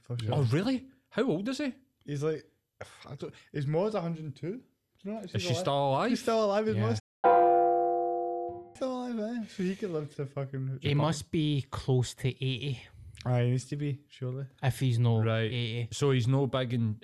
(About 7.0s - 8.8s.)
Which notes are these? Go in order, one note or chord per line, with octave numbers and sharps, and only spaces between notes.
F4 B4 F5 G5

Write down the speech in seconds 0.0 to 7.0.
for oh, sure. Oh really? How old is he? He's like, I don't. His mom's 102. Do you know she still alive? He's still alive. His Yeah. mom's